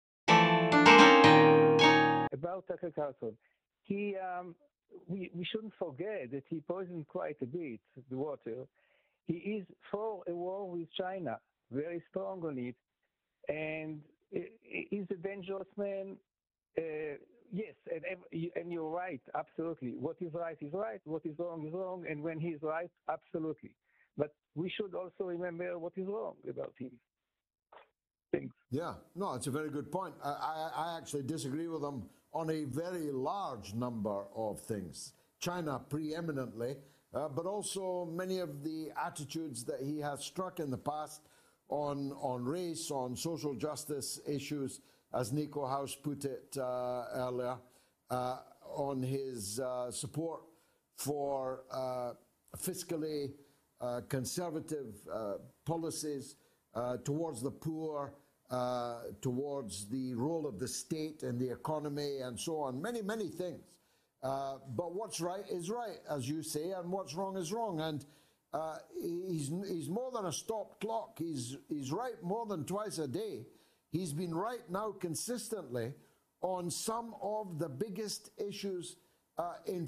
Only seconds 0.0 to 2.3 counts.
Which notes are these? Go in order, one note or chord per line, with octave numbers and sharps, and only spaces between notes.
E3 F3 A3 D5
D4
G#3 A#3 A4 A#4 C5 D5
A#3 C4 C#4 D#4 C5 C#5
A#2 D#3 D#5 G5
D#4 C#5 G#5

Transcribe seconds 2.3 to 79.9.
about Tucker Carlson, he, um, we, we shouldn't forget that he poisoned quite a bit the water. He is for a war with China, very strong on it, and he- he's a dangerous man. Uh, yes, and, and you're right, absolutely. What is right is right, what is wrong is wrong, and when he's right, absolutely. But we should also remember what is wrong about him. Thanks. Yeah, no, it's a very good point. I, I, I actually disagree with him on a very large number of things. China preeminently, uh, but also many of the attitudes that he has struck in the past on, on race, on social justice issues, as Niko House put it uh, earlier, uh, on his uh, support for uh, fiscally uh, conservative policies towards the poor, uh, towards the role of the state and the economy, and so on. Many, many things. Uh, but what's right is right, as you say, and what's wrong is wrong. And uh, he's, he's more than a stop clock. He's, he's right more than twice a day. He's been right now consistently on some of the biggest issues uh, in